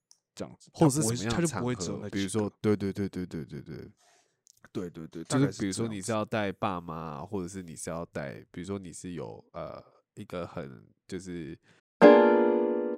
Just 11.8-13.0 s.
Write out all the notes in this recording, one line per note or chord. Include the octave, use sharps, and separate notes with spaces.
A#3 B3 D4 F4 G#4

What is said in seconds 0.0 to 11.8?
这样子，或者是它不会什么样的场它就不会比如说，对对对对对对对，对对对，就是比如说你是要带爸妈，或者是你是要带，比如说你是有呃一个很就是